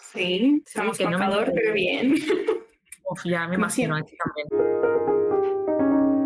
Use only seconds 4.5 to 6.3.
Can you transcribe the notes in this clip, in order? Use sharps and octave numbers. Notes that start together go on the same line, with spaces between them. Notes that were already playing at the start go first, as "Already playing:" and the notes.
Already playing: D#4 F4 G#4
A#4
A#4
A#4
G#4
G4
D#4
C#4
D#4